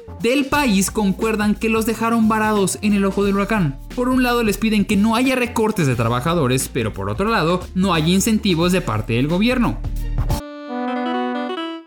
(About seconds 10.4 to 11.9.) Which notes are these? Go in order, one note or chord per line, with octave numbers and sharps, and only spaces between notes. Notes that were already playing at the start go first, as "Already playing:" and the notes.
Already playing: D4
B3
C4
D4
E4
F#4
D4
F#4
E4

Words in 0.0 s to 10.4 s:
del país concuerdan que los dejaron varados en el ojo del huracán. Por un lado les piden que no haya recortes de trabajadores, pero por otro lado no hay incentivos de parte del gobierno.